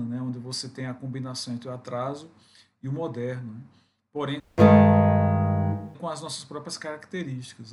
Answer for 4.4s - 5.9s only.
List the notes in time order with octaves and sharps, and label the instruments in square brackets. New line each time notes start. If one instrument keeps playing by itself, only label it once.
[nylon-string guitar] G2 D#3 G#3 A4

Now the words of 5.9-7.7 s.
com as nossas próprias características.